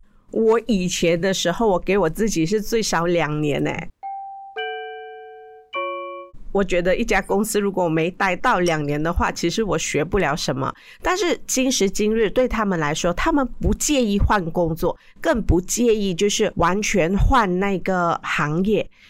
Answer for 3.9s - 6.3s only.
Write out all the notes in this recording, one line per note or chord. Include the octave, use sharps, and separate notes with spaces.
G5
A4 F#5 G6 D7 F#7
F4 C#5 C#6 D7 F#7